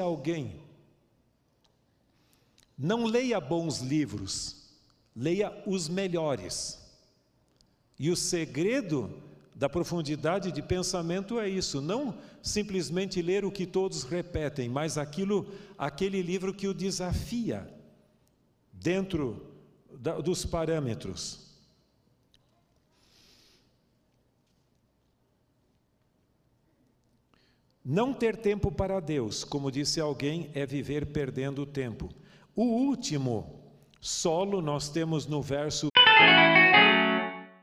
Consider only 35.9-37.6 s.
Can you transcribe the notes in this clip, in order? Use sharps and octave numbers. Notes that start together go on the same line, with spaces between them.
B4
A4
E3 A3 C#4 G#4
F#4
E4
F#4
F#3 A3 C#4 G#4